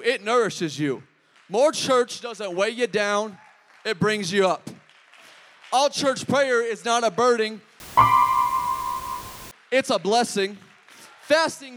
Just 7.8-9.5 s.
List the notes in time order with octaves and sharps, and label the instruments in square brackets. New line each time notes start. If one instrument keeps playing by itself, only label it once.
[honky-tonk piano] B5 C6 D6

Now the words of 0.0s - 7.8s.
it nourishes you. More church doesn't weigh you down, it brings you up. All church prayer is not a burden,